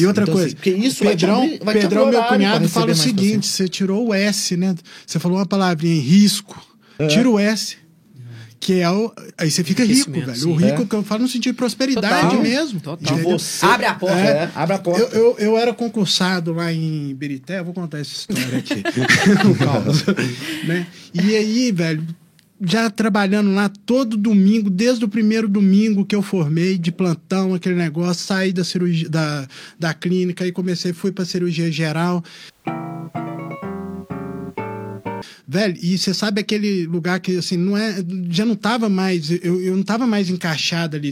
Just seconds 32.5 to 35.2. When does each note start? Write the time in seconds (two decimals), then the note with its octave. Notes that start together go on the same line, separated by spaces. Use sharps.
32.67 C#3 E3 A#3 E4 G5
33.15 C#3 E3 A#3 E4 F5
33.27 D5
33.39 C#5
33.51 C#5
33.62 F2 C#3 G3
34.10 F2 C#3 G3
34.58 A2 G3 D4 A4
35.05 A2 G3 D4 A#4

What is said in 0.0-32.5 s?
E outra Então, coisa, assim, porque isso Pedrão, vai te abrir, vai Pedrão meu cunhado, fala o seguinte: você tirou o S, né? Você falou uma palavrinha, risco. Tira o S. Que é o. Aí você fica rico, velho. sim. O rico É. que eu falo no sentido de prosperidade Total, mesmo. total. Você. Abre a porta. É, abre a porta. Eu, eu, eu era concursado lá em Birité, eu vou contar essa história aqui. no né? E aí, velho, já trabalhando lá todo domingo, desde o primeiro domingo que eu formei de plantão, aquele negócio, saí da cirurgia da, da clínica e comecei, fui pra cirurgia geral.